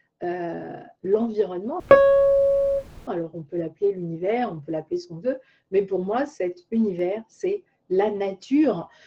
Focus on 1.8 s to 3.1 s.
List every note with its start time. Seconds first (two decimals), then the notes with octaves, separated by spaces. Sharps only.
1.91 C#5